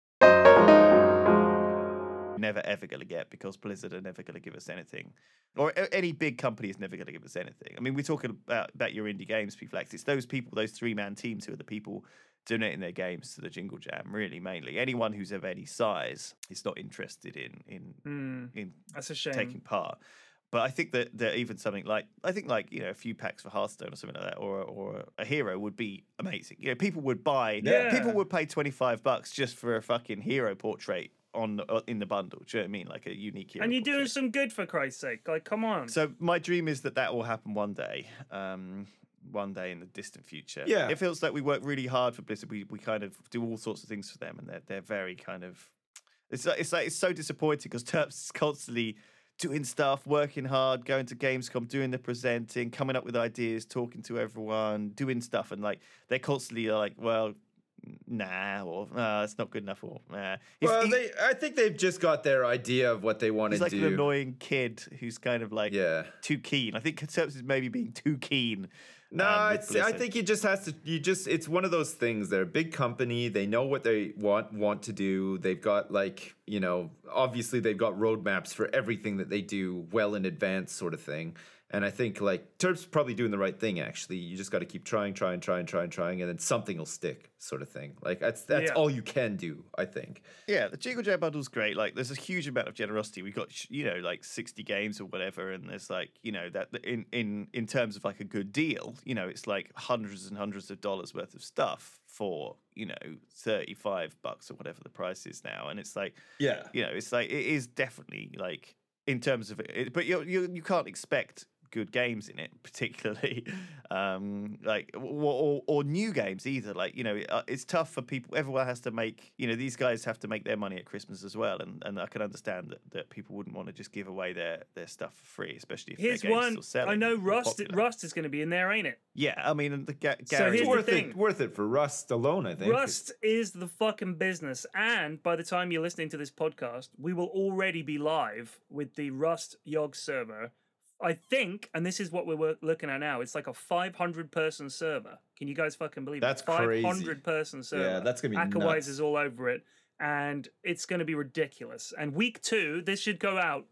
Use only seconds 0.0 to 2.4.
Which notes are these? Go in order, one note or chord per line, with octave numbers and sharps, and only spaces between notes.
F#2 C5 D#5
A#4 C#5
F3 G#3
D#4
F#2
F3 G#3